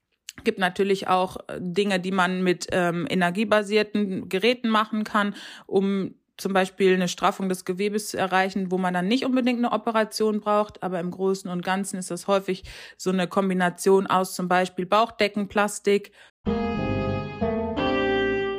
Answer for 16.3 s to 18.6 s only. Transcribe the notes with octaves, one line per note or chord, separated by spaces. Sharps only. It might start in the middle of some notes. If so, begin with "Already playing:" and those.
E2 G#3 A#3 G#4
G1 G#2 C3
E2 A3 A#3
A1 C4 D4 G4